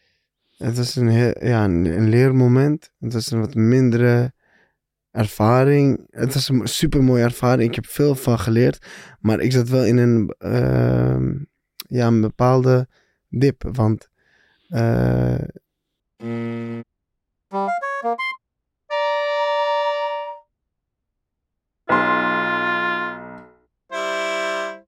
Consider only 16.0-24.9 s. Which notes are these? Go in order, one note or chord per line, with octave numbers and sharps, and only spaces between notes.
A#2
G3
F5
C#5
A#3
C6
D5 A#5
B1 F4 C6
G3 E4 C5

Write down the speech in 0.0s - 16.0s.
het was een, heel, ja, een, een leermoment. Het was een wat mindere ervaring. Het was een super mooie ervaring. Ik heb veel van geleerd. Maar ik zat wel in een, ehm, ja, een bepaalde dip. Want eh,